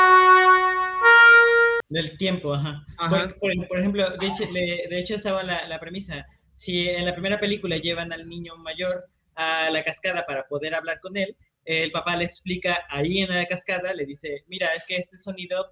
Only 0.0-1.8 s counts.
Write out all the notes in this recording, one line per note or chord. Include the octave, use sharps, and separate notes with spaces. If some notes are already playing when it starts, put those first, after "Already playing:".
Already playing: F#4
A#4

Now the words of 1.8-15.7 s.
Del tiempo, ajá. Ajá. Por, por- por ejemplo, de hecho, le- de hecho estaba la, la premisa. Si en la primera película llevan al niño mayor a la cascada para poder hablar con él, el papá le explica ahí en la cascada, le dice, mira, es que este sonido